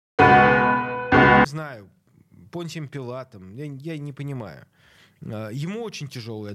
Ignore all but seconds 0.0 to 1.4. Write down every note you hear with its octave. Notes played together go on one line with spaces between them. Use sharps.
C#2 B2 G#3 B3 B4
C#2 B2 G#3 B3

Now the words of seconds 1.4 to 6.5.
знаю, Понтием Пилатом, я, я не понимаю. Э, ему очень тяжелая